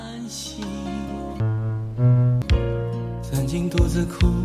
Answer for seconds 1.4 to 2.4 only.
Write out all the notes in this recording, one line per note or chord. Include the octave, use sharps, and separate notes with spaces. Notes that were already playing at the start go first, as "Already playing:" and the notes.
Already playing: A2
B2